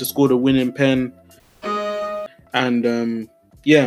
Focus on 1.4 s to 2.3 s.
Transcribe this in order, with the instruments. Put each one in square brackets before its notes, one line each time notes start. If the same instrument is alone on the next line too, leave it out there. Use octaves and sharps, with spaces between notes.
[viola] G#3 D#5